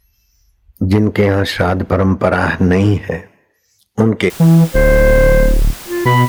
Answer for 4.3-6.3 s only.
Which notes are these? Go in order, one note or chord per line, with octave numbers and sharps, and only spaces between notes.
E3
D1 C5
F4
B2 B5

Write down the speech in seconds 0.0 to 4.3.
जिनके यहाँ श्राद्ध परंपरा नहीं है, उनके